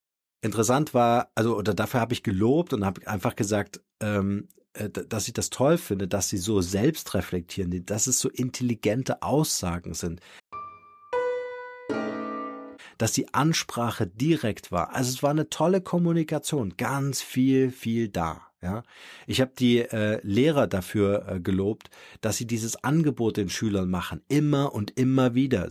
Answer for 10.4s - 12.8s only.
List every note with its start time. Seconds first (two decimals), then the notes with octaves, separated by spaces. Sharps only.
10.53 D6
11.13 B4
11.89 A3 C#4 D#4 G4 F6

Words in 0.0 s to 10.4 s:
interessant war, also oder dafür habe ich gelobt und habe einfach gesagt, ähm, äh, dass ich das toll finde, dass sie so selbst reflektieren, dass es so intelligente Aussagen sind,